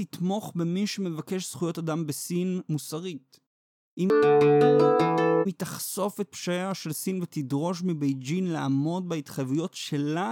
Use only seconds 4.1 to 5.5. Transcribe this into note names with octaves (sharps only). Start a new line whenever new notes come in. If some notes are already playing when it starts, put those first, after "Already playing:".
Already playing: A3 D4
D3
D3
B3
E4
E3
A4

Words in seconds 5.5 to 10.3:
היא תחשוף את פשעיה של סין ותדרוש מבייג'ין לעמוד בהתחייבויות שלה